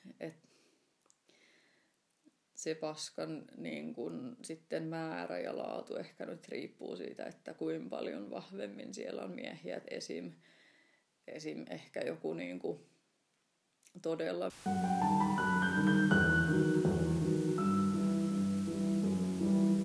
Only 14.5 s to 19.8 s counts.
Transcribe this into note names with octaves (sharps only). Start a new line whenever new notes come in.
F#2 F#5
G5
D#3 G3 A5
B5
F#2 F#6
G6
D#3 G3
G6
E2 F#6
D#3 F#3
E2
D#3 F#3
G2 E6
E3 G3
G2
E3 G3
F#2
E3 G3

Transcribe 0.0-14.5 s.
että se paskan niin kun, sitten määrä ja laatu ehkä nyt riippuu siitä, että kuinka paljon vahvemmin siellä on miehiä. Esim, esim. ehkä joku niin kun, todella